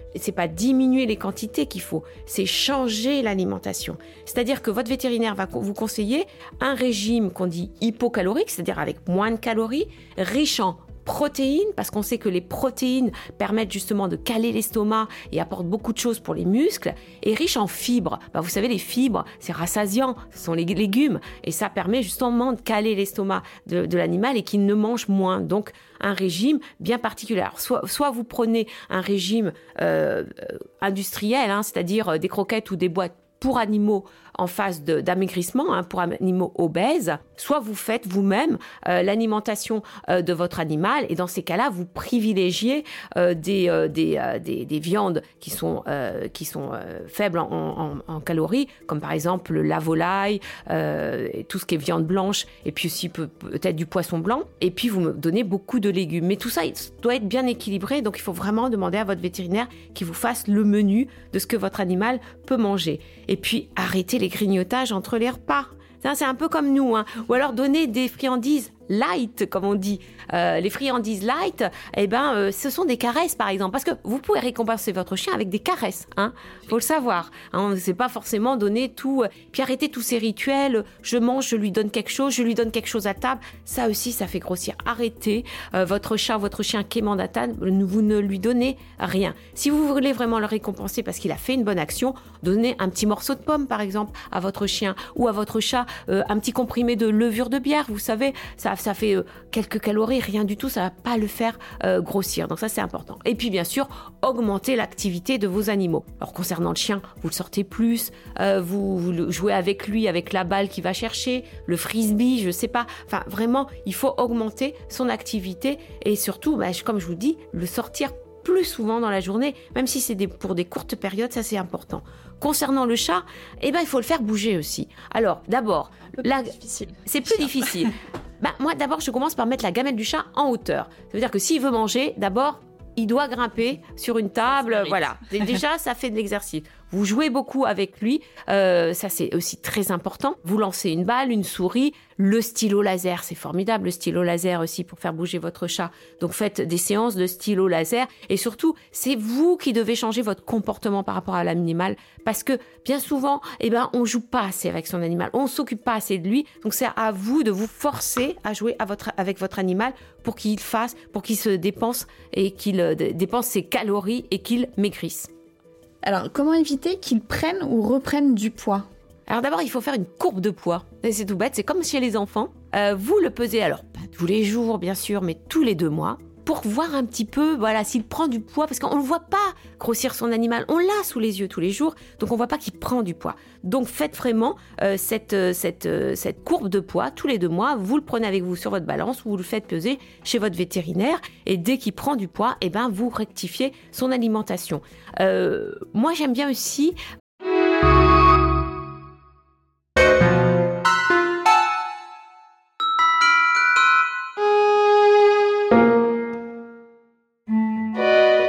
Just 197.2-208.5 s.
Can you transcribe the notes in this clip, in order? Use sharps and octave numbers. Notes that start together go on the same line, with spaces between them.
E4 F#4 G#4
C#2 C#6 D#6
D2 F#4 B4 C5 D#5 C#7
B2 F3
A#5 C6 E6 F#6 B6
F4
F#5 G#5 A5 E6
E6
B5 E6 B6
F6 B6 D7 F#7
F#6 D7
C6 E6 F#6 D#7
G#4
A#3
A3
F#4 B4 D5 D#5